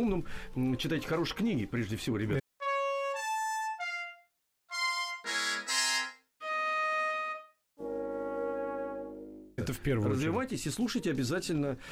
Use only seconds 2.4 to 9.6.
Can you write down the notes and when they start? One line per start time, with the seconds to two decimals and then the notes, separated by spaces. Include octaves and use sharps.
2.60 C#5
3.14 A5
3.77 F5
4.72 F5 C6
5.26 G#3 B3 E4 A#4 C#5 G#5
5.68 C4 A#4 E5 G#5 A#5 C6
6.43 D#5
7.79 G#1 C#4 A#4